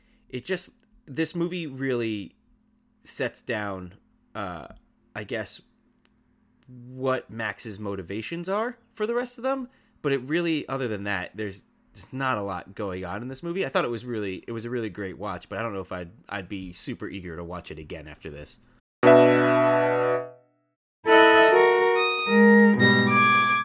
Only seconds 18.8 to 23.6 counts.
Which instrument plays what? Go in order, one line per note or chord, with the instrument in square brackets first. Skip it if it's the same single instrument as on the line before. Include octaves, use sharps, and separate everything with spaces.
[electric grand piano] B2 D4 B4 E5
[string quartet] E4 A4 D#5 E5 F#6
F#4 A#4
D#6
G#3 A#4
G#2 B2 G3 A#6
D6 G#6